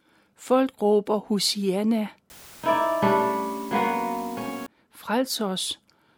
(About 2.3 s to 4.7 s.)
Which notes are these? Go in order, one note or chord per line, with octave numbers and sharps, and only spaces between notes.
D#4 E4 D5
G3 A3 C#4 D4
F#3 A#3 B3 F#4
C#4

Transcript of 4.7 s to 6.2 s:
frels os,